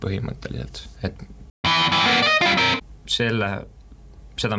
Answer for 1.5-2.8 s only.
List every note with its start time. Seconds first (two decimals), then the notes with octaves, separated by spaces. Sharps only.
1.65 E2 E3
1.92 G2 E3
2.06 A#3 B3
2.23 D5 D#5
2.42 G3 F4
2.57 C4 A#4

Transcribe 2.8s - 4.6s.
selle seda